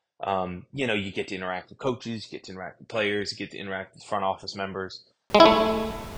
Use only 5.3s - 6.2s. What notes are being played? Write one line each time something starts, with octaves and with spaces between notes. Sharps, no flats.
G#3
E4
A3